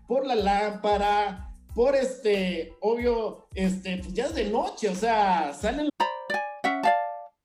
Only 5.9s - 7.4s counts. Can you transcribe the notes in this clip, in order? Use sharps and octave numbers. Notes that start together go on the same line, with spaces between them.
C5 D5 A#5 B5
D5 G#5
C#4 E5 F#5
D5 F5 A5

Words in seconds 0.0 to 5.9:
por la lámpara, por este, obvio, este, pues ya es de noche, o sea, salen